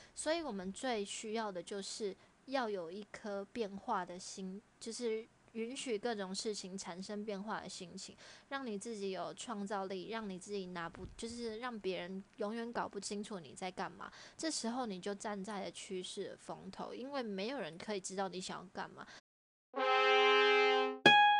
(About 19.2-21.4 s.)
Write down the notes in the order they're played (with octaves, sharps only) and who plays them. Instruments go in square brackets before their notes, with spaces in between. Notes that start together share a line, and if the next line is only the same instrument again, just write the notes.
[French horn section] C4 G#4
[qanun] G#5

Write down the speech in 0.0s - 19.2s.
所以我们最需要的就是。要有一颗变化的心，就是。允许各种事情产生变化的心情，让你自己有创造力，让你自己拿不就是让别人永远搞不清楚你在干嘛。这时候你就站在了趋势的风头，因为没有人可以知道你想要干嘛。